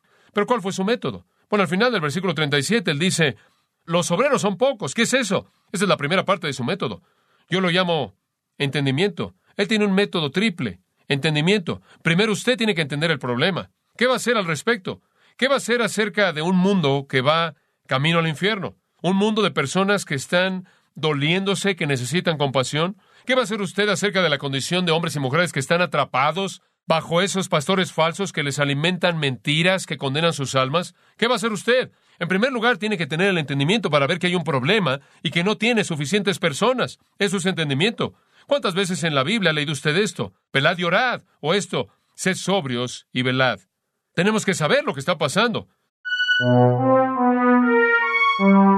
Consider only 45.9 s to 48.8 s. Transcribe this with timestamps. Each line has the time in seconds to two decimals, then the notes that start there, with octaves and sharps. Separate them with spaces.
46.05 F#6
46.39 B2
46.77 C4
47.15 B3
47.60 A#4
48.01 C#6
48.39 G3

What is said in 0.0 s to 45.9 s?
¿Pero cuál fue su método? Bueno, al final del versículo 37, él dice, los obreros son pocos. ¿Qué es eso? Esa es la primera parte de su método. Yo lo llamo entendimiento. Él tiene un método triple. Entendimiento. Primero usted tiene que entender el problema. ¿Qué va a hacer al respecto? ¿Qué va a hacer acerca de un mundo que va camino al infierno? Un mundo de personas que están doliéndose, que necesitan compasión. ¿Qué va a hacer usted acerca de la condición de hombres y mujeres que están atrapados bajo esos pastores falsos que les alimentan mentiras que condenan sus almas? ¿Qué va a hacer usted? En primer lugar, tiene que tener el entendimiento para ver que hay un problema y que no tiene suficientes personas. Eso es entendimiento. ¿Cuántas veces en la Biblia ha leído usted esto? Velad y orad. O esto, sed sobrios y velad. Tenemos que saber lo que está pasando.